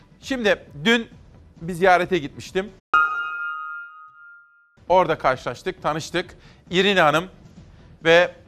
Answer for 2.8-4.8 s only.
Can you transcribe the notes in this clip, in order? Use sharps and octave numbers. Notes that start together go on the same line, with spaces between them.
D#6 F6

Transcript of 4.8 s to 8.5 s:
Orada karşılaştık, tanıştık. İrine Hanım ve